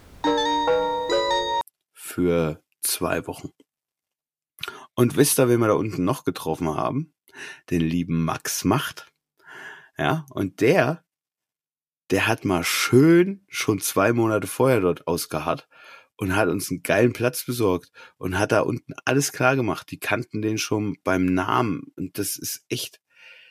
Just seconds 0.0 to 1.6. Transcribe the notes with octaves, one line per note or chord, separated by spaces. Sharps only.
D4 F#4 A#4 D5 A#5
A5
A#5
B4 D#5 G#5 C#6
F4 A4 C#5 B5
A#5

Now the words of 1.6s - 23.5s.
Für zwei Wochen. Und wisst ihr, wen wir da unten noch getroffen haben? Den lieben Max Macht. Ja, und der, der hat mal schön schon zwei Monate vorher dort ausgeharrt und hat uns einen geilen Platz besorgt und hat da unten alles klar gemacht. Die kannten den schon beim Namen und das ist echt,